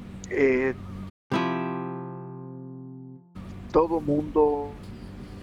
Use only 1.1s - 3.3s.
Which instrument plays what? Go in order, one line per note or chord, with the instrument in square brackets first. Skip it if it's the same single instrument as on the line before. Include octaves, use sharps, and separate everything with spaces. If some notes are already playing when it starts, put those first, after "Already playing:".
[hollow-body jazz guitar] C3 [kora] F3 E4 G4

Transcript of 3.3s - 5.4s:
todo mundo